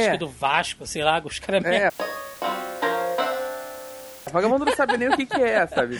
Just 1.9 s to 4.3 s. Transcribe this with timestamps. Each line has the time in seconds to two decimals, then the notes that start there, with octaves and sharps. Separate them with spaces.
2.00 C#5 D#5
2.42 G3 C4 F4 F#4
2.82 F3 A#4 C5 C#5 F5
3.18 C4 D4 C5 E5 F#5